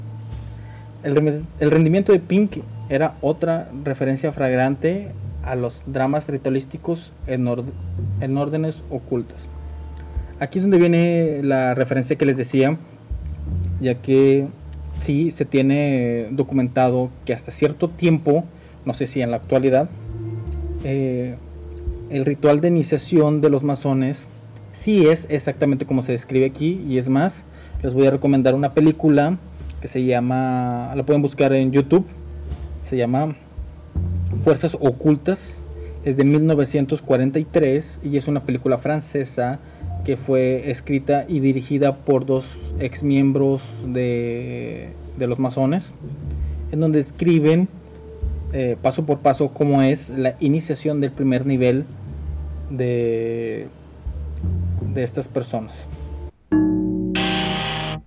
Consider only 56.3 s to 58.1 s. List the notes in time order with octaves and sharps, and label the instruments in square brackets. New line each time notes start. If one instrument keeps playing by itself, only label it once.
[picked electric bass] A#1 A2 [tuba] F#3 [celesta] D#4
[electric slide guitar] D#3 G4 C5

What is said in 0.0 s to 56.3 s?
El, rendimiento de Pink era otra referencia fragrante a los dramas ritualísticos en, en órdenes ocultas. Aquí es donde viene la referencia que les decía, ya que sí se tiene documentado que hasta cierto tiempo, no sé si en la actualidad, eh, el ritual de iniciación de los masones sí es exactamente como se describe aquí y es más, les voy a recomendar una película que se llama, la pueden buscar en YouTube, se llama Fuerzas Ocultas, es de 1943 y es una película francesa que fue escrita y dirigida por dos ex miembros de, de los masones, en donde escriben eh, paso por paso cómo es la iniciación del primer nivel de, de estas personas.